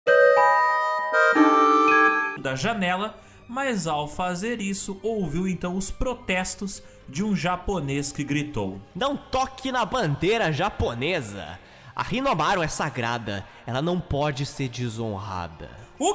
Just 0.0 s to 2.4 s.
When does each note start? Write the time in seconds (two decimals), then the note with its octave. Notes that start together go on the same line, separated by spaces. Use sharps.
0.07 B4 C#5 D#5 G6
0.37 G#5 B5
1.13 A#4 C5 D#5
1.35 D4 D#4 G4 A4 G5
1.88 G#6 D#7